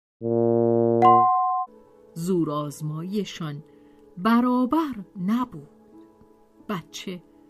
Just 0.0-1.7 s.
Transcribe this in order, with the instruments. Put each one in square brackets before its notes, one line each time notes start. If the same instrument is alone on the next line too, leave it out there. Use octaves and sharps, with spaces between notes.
[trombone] A#2
[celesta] F#5 C6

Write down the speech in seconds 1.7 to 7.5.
زور آزماییشان برابر نبود. بچه